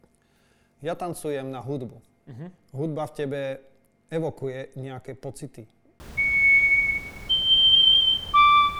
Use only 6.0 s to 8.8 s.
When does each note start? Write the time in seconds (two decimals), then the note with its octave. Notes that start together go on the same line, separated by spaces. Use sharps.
6.18 C#7
7.30 G7
8.34 D6